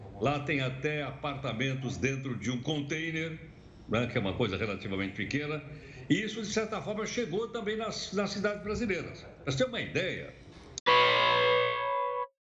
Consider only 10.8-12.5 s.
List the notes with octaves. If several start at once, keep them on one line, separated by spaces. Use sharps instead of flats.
B4 C#5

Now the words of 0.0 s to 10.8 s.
lá tem até apartamentos dentro de um container né, que é uma coisa relativamente pequena, e isso, de certa forma, chegou também nas, nas cidades brasileiras. Para você ter uma ideia,